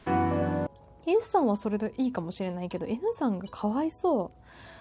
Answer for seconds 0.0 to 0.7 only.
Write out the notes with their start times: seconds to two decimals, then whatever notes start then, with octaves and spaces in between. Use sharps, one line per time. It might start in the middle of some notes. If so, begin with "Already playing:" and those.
0.06 F#2 E3 B3 E4 F#4
0.31 D4